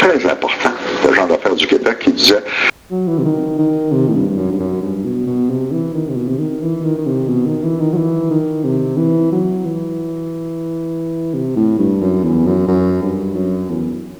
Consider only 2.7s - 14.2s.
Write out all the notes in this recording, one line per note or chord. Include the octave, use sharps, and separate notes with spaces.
F#3
E3
C3
D#3
D#3
C3
A2
G2
G2
F#2
G2
F#2
G2
B2
B2
C3
E3
D#3
C3
B2
C3
D#3
E3
D#3
D#3
C3
B2
D#3
E3
D#3
F#3
E3
D#3
C3
E3
F#3
E3
C3
A2
G2
F#2
E2
F#2
F#2
G2
F#2
E2